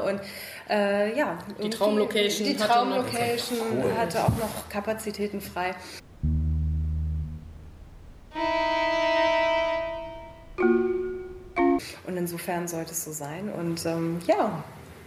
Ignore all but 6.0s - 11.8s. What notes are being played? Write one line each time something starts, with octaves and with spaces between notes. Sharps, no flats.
D#2
D#4 E4
A#3 F4 F#4
C#4 F4 F5